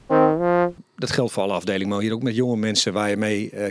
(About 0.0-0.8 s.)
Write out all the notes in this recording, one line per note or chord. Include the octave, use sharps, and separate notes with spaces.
D#3 C4
F3